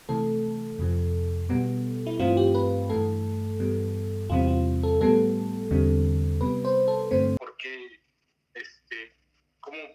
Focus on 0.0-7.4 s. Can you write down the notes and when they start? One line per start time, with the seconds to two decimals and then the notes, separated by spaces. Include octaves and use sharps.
0.09 C3 E3 A3 A4
0.79 F2 C3 F3
1.49 B2 G3 B3
2.06 E4
2.19 G2 E3 A3 C4 F4
2.37 G4
2.55 B4
2.89 G2 E3 A3 A4
3.60 G2 E3 G3 B3
4.30 E2 C3 E3 G3 C4 F4
4.47 F4
4.83 A4
5.01 A2 G3 B3 A4
5.71 E2 D3 G3 C4
6.41 C3 G3 B3 B4
6.65 C5
6.88 A4
7.11 G2 D3 A3 C4 C5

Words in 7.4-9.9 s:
por qué este, cómo